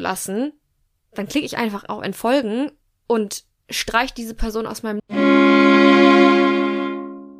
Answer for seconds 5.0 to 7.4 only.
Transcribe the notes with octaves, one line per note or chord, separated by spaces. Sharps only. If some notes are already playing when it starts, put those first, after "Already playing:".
G#3 C#4 F4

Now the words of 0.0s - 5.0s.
lassen. Dann klicke ich einfach auch Entfolgen und streich diese Person aus meinem